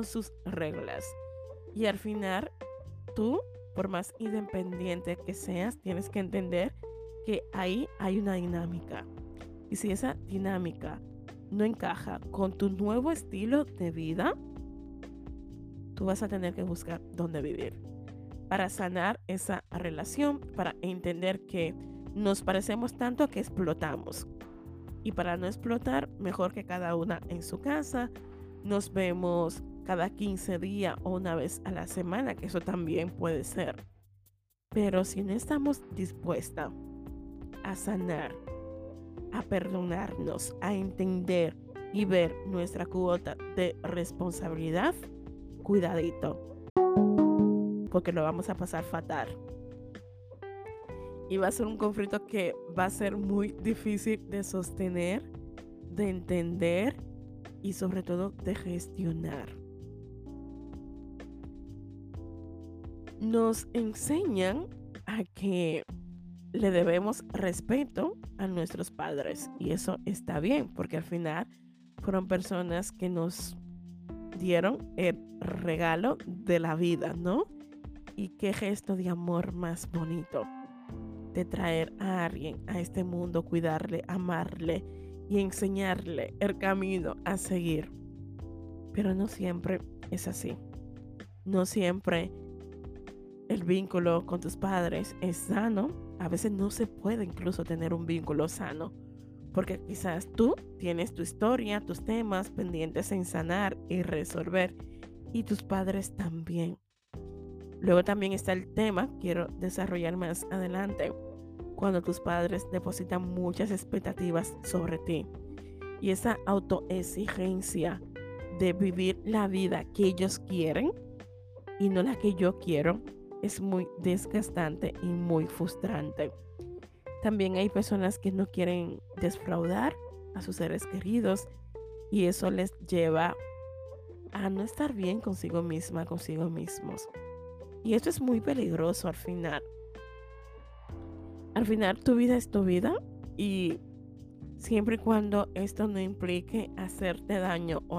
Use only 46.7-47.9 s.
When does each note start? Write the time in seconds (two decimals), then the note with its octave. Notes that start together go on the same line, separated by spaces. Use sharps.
46.77 F#4
46.96 G#3
47.18 D#4
47.39 G#3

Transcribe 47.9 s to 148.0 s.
porque lo vamos a pasar fatal y va a ser un conflicto que va a ser muy difícil de sostener, de entender y sobre todo de gestionar. Nos enseñan a que le debemos respeto a nuestros padres y eso está bien porque al final fueron personas que nos dieron el regalo de la vida, ¿no? Y qué gesto de amor más bonito de traer a alguien a este mundo, cuidarle, amarle y enseñarle el camino a seguir. Pero no siempre es así. No siempre el vínculo con tus padres es sano. A veces no se puede incluso tener un vínculo sano. Porque quizás tú tienes tu historia, tus temas pendientes en sanar y resolver. Y tus padres también. Luego también está el tema, quiero desarrollar más adelante, cuando tus padres depositan muchas expectativas sobre ti. Y esa autoexigencia de vivir la vida que ellos quieren y no la que yo quiero es muy desgastante y muy frustrante. También hay personas que no quieren defraudar a sus seres queridos y eso les lleva a no estar bien consigo misma, consigo mismos. Y esto es muy peligroso al final. Al final tu vida es tu vida y siempre y cuando esto no implique hacerte daño o